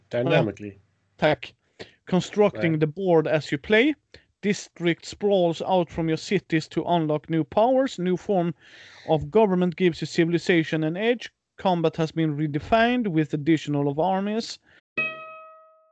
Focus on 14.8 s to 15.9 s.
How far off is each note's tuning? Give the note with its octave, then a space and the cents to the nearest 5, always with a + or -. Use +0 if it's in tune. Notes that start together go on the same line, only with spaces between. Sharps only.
D#5 +40